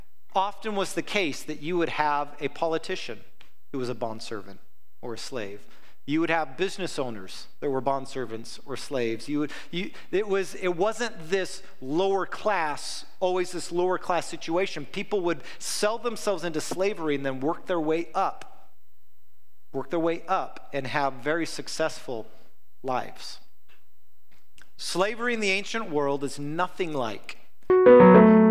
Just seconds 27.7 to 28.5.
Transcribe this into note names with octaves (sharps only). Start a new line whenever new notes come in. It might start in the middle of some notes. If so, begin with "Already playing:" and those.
Already playing: F#4
B3
F#3
A3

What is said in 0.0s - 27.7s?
often was the case that you would have a politician who was a bondservant or a slave. You would have business owners that were bondservants or slaves. You would, you, it, was, it wasn't this lower class, always this lower class situation. People would sell themselves into slavery and then work their way up, work their way up and have very successful lives. Slavery in the ancient world is nothing like